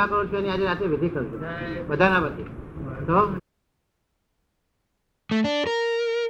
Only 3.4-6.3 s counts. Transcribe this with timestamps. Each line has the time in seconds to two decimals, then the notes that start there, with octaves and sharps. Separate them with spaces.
5.31 A3
5.44 D4
5.67 A#4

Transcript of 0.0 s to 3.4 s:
કરું છું અને આજે રાત્રે વિધિ કરું છું. બધાના વતી. તો,